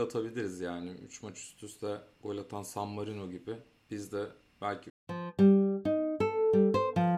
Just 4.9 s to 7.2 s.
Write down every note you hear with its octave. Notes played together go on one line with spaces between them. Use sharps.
F3
G3
D#4
A4
G3
C5
F3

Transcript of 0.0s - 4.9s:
atabiliriz yani. 3 maç üst üste gol atan San Marino gibi. Biz de belki